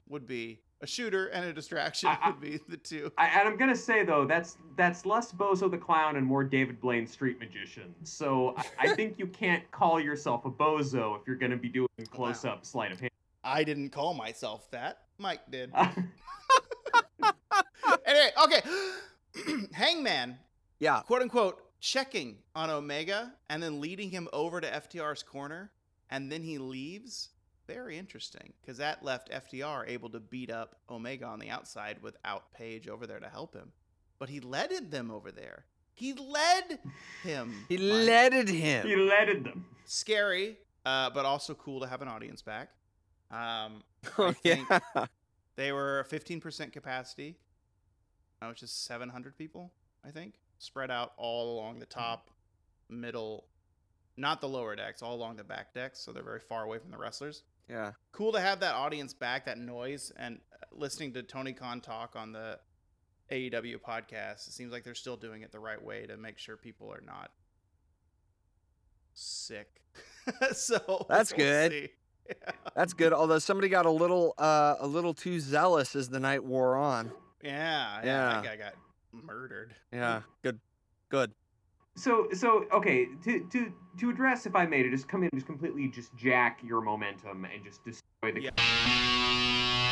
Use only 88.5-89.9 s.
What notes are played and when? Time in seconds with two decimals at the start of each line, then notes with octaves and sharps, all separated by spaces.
88.58 A#2
88.86 B2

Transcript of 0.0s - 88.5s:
Would be a shooter and a distraction I- I- would be the two. I, and I'm gonna say though, that's that's less Bozo the clown and more David Blaine street magician. So I, I think you can't call yourself a bozo if you're gonna be doing close up sleight of hand. I didn't call myself that. Mike did. anyway, okay. Hangman, Yeah. quote unquote, checking on Omega and then leading him over to FTR's corner, and then he leaves. Very interesting, because that left FTR able to beat up Omega on the outside without Page over there to help him. But he led them over there. He led him. He Mike. him. he him. leaded them. Scary, uh, but also cool to have an audience back. Um, Oh, think- yeah. They were 15% capacity, uh, which is 700 people, I think, spread out all along the top, middle, not the lower decks, all along the back decks. So they're very far away from the wrestlers. Yeah. Cool to have that audience back, that noise, and uh, listening to Tony Khan talk on the AEW podcast. It seems like they're still doing it the right way to make sure people are not sick. so That's we'll good. Yeah. That's good. Although somebody got a little uh a little too zealous as the night wore on. Yeah, yeah, Yeah. That guy got murdered. Yeah. Good. Good. So so okay to to to address if I may to just come in and just completely just jack your momentum and just destroy the Yeah.